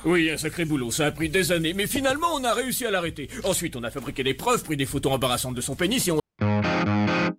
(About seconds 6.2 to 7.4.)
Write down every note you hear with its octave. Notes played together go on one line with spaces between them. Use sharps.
G#2
F3 G#3 C4 D#4
G#2
F3 G#3 C4 D#4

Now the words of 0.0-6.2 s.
Oui, un sacré boulot, ça a pris des années, mais finalement on a réussi à l'arrêter. Ensuite, on a fabriqué des preuves, pris des photos embarrassantes de son pénis et on